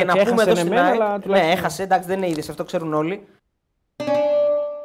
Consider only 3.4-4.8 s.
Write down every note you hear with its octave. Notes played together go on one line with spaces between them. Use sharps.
D4
C#4
D4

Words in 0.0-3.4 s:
Και να Γιατί πούμε έχασε, εδώ ναι, στην μεν, ΑΕΚ. αλλά Ναι, τουλάχιστον- έχασε, εντάξει, δεν είναι είδηση, αυτό ξέρουν όλοι.